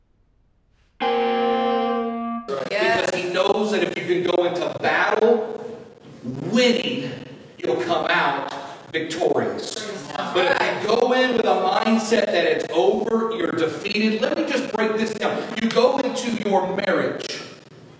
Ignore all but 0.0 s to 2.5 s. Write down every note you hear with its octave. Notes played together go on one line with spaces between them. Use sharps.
A#3 C4 A#4 G#5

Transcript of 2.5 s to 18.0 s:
Yes. Because he knows that if you can go into battle winning, you'll come out victorious. But if you go in with a mindset that it's over, you're defeated, let me just break this down. You go into your marriage.